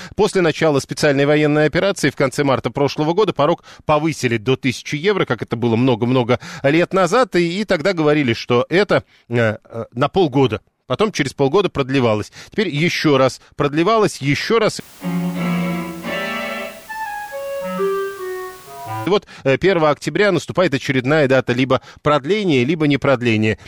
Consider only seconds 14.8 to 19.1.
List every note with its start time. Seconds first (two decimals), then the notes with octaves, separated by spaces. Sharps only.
15.00 F3 F#3 C#4
15.35 E2 F3 A#3 E4 C#5
16.02 G#3 A#3 G4 C#5 D5 E5
16.89 A5
17.06 G#5
17.33 C#5
17.61 F#3
17.78 G4
18.19 F#4
18.66 C#3
18.86 A2